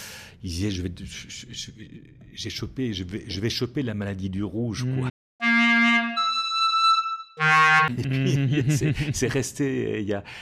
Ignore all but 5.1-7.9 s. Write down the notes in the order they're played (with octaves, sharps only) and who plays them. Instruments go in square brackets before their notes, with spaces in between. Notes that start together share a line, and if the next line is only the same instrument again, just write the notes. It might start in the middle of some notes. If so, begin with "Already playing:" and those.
[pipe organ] A#3
E6
D#3